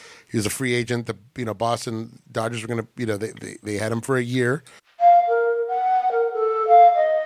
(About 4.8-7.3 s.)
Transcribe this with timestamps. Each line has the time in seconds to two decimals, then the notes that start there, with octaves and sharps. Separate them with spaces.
5.00 F5
5.28 A#4
5.68 F#5
6.12 A#4
6.33 A4
6.68 F5
6.95 D#5